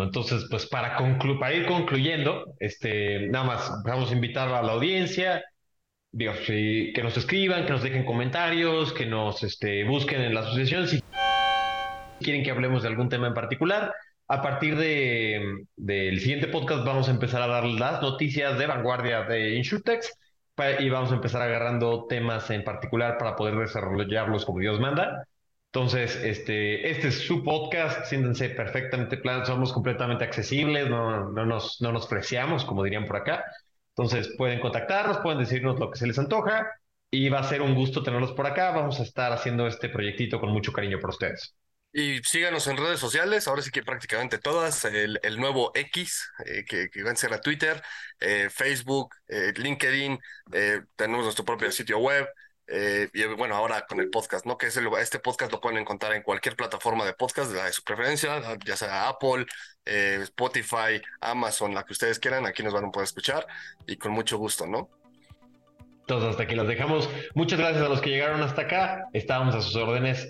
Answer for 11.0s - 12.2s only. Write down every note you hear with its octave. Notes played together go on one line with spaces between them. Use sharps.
C#5 G5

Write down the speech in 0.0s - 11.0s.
Entonces, pues para, para ir concluyendo, este, nada más vamos a invitar a la audiencia, que nos escriban, que nos dejen comentarios, que nos este, busquen en la asociación si